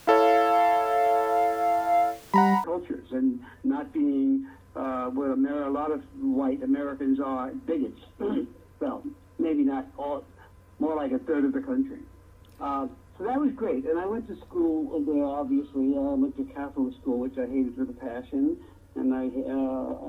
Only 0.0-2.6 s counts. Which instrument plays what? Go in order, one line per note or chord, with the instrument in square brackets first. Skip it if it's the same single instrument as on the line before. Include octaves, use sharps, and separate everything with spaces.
[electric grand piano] E4 A4 C#5 [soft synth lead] F5
[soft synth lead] G3 [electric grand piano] F#5 A#5 B5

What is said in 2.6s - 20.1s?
cultures and not being uh, Amer- a lot of white Americans are bigots. well, maybe not all, more like a third of the country. Uh, so that was great. And I went to school there, obviously. Uh, I went to Catholic school, which I hated with a passion. And I uh,